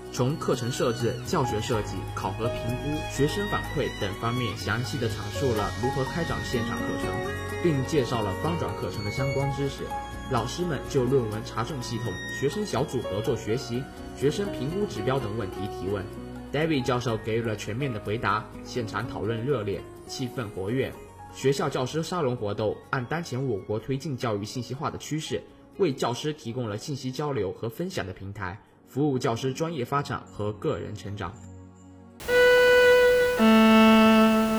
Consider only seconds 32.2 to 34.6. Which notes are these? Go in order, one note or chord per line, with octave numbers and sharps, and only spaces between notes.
B4
A3